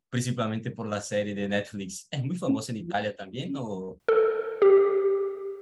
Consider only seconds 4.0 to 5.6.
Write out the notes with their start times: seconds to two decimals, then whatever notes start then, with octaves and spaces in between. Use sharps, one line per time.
4.08 A4
4.62 G4